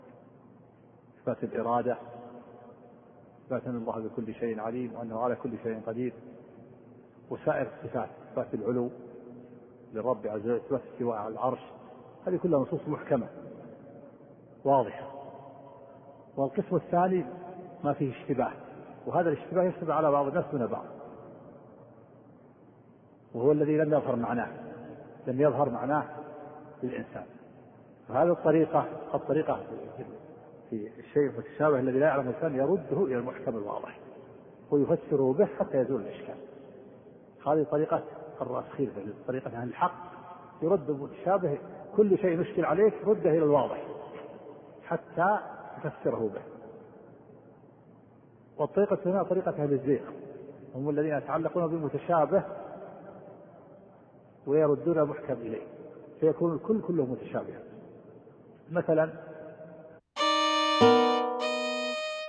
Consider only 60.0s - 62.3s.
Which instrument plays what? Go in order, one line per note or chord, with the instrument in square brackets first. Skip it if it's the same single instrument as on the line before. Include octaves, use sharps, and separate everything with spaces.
[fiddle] D#4 D5
[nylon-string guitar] B3 A#4
[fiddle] D#5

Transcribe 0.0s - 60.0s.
إثبات الإرادة. إثبات أن الله بكل شيء عليم وأنه على كل شيء قدير. وسائر الصفات إثبات العلو للرب عز وجل إثبات استواء على العرش. هذه كلها نصوص محكمة. واضحة. والقسم الثاني ما فيه اشتباه. وهذا الاشتباه يشتبه على بعض الناس دون بعض. وهو الذي لم يظهر معناه. لم يظهر معناه للإنسان. فهذه الطريقة الطريقة في الشيء المتشابه الذي لا يعلم الإنسان يرده إلى المحكم الواضح. ويفسره به حتى يزول الإشكال. هذه طريقة الراسخين في طريقة أهل الحق. يرد المتشابه كل شيء مشكل عليك رده إلى الواضح. حتى تفسره به. والطريقة هنا طريقة أهل الزيغ. هم الذين يتعلقون بالمتشابه ويردون المحكم إليه. فيكون الكل كله متشابها مثلا